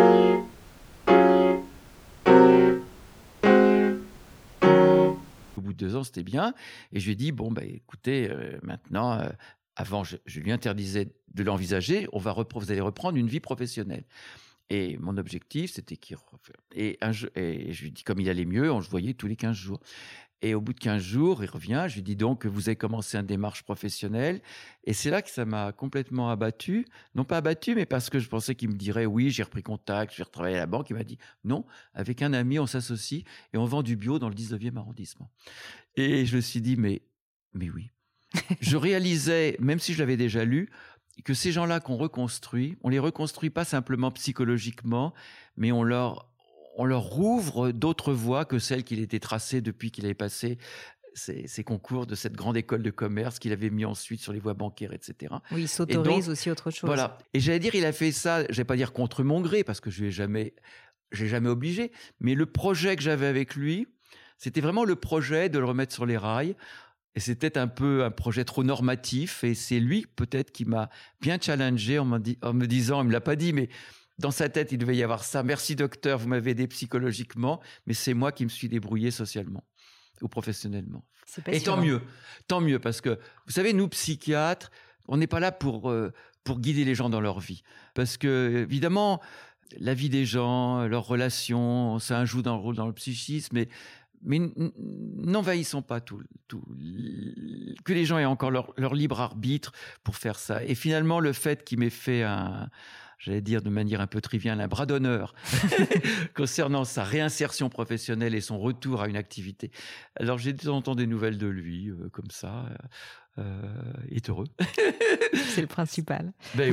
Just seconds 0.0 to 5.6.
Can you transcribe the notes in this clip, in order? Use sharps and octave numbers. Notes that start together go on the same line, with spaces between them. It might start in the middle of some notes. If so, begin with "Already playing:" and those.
Already playing: F#3 A#3 F4 G#4
F#3 C#4 F4 G#4
C3 F#3 C4 F#4 A#4
G#3 C4 F#4
D#3 F#3 C#4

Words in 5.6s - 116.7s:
au bout de deux ans, c'était bien. Et je lui ai dit bon, bah écoutez, euh, maintenant, euh, avant, je, lui interdisais de l'envisager. On va vous allez reprendre une vie professionnelle. Et mon objectif, c'était qu'il et, un, et je lui dis comme il allait mieux, on se voyait tous les 15 jours. Et au bout de 15 jours, il revient, je lui dis donc que vous avez commencé une démarche professionnelle. Et c'est là que ça m'a complètement abattu. Non pas abattu, mais parce que je pensais qu'il me dirait oui, j'ai repris contact, j'ai retravaillé à la banque. Il m'a dit non, avec un ami, on s'associe et on vend du bio dans le 19e arrondissement. Et je me suis dit, mais, mais oui. je réalisais, même si je l'avais déjà lu, que ces gens-là qu'on reconstruit, on les reconstruit pas simplement psychologiquement, mais on leur on leur rouvre d'autres voies que celles qu'il était tracées depuis qu'il avait passé ses, concours de cette grande école de commerce qu'il avait mis ensuite sur les voies bancaires, etc. Oui, il s'autorise aussi autre chose. Voilà. Et j'allais dire, il a fait ça, je vais pas dire contre mon gré, parce que je lui ai jamais, j'ai jamais obligé, mais le projet que j'avais avec lui, c'était vraiment le projet de le remettre sur les rails. Et c'était un peu un projet trop normatif. Et c'est lui, peut-être, qui m'a bien challengé en, en me disant, il me l'a pas dit, mais dans sa tête, il devait y avoir ça. Merci docteur, vous m'avez aidé psychologiquement, mais c'est moi qui me suis débrouillé socialement ou professionnellement. Et tant mieux, tant mieux, parce que vous savez, nous psychiatres, on n'est pas là pour euh, pour guider les gens dans leur vie, parce que évidemment, la vie des gens, leurs relations, ça joue dans le rôle dans le psychisme, mais mais n'envahissons pas tout, tout, que les gens aient encore leur, leur, libre arbitre pour faire ça. Et finalement, le fait qu'il m'ait fait un, j'allais dire de manière un peu triviale, un bras d'honneur concernant sa réinsertion professionnelle et son retour à une activité. Alors j'ai de temps en temps des nouvelles de lui, euh, comme ça. Euh, il est heureux. c'est le principal. Ben